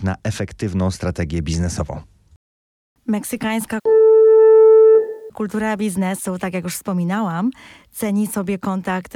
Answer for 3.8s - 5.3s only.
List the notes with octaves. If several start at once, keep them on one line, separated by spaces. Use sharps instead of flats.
A4